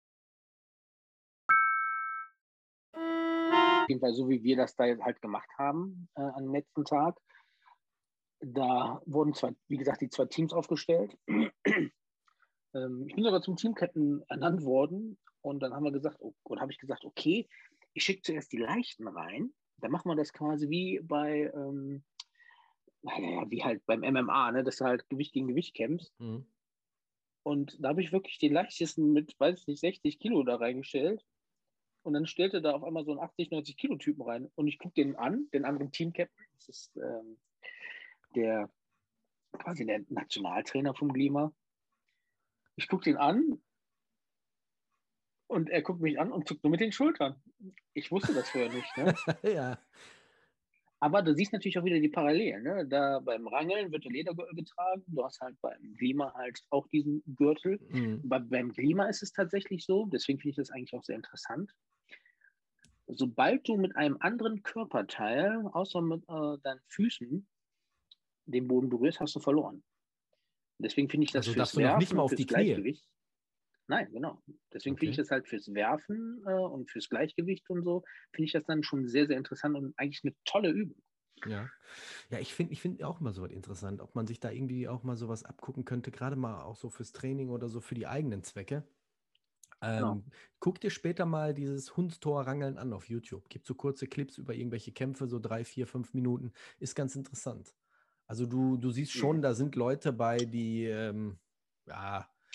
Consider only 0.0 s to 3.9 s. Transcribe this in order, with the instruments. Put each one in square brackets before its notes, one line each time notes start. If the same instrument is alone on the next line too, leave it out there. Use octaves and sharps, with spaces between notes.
[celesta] E6 G6 C#7
[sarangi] E4
[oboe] F4 [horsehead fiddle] F#4 A#5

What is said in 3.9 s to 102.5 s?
jeden Fall so, wie wir das da jetzt halt gemacht haben äh, am letzten Tag. Da wurden zwar, wie gesagt, die zwei Teams aufgestellt. Ähm, ich bin sogar zum Teamketten ernannt worden und dann haben wir gesagt, oh, oder habe ich gesagt, okay, ich schicke zuerst die Leichten rein. Dann machen wir das quasi wie bei, ähm, naja, wie halt beim MMA, ne, dass du halt Gewicht gegen Gewicht kämpfst. Mhm. Und da habe ich wirklich den leichtesten mit, weiß ich nicht, 60 Kilo da reingestellt. Und dann stellte da auf einmal so ein 80, 90 Kilo Typen rein. Und ich gucke den an, den anderen Team-Captain. Das ist ähm, der quasi der Nationaltrainer vom Klima. Ich gucke den an und er guckt mich an und zuckt nur mit den Schultern. Ich wusste das vorher nicht. Ne? ja. Aber du siehst natürlich auch wieder die Parallelen. Ne? Da beim Rangeln wird der Ledergürtel getragen. Du hast halt beim Klima halt auch diesen Gürtel. Mhm. Bei, beim Klima ist es tatsächlich so, deswegen finde ich das eigentlich auch sehr interessant. Sobald du mit einem anderen Körperteil, außer mit äh, deinen Füßen, den Boden berührst, hast du verloren. Deswegen finde ich das also fürs Werfen nicht mal auf die Knie. Nein, genau. Deswegen okay. finde ich das halt fürs Werfen äh, und fürs Gleichgewicht und so, finde ich das dann schon sehr, sehr interessant und eigentlich eine tolle Übung. Ja, ja, ich finde ich find auch mal so was interessant, ob man sich da irgendwie auch mal sowas abgucken könnte, gerade mal auch so fürs Training oder so für die eigenen Zwecke. Ähm, genau. Guck dir später mal dieses Hundstor-Rangeln an auf YouTube. Gibt so kurze Clips über irgendwelche Kämpfe, so drei, vier, fünf Minuten. Ist ganz interessant. Also du, du siehst schon, mhm. da sind Leute bei, die, ähm, ja,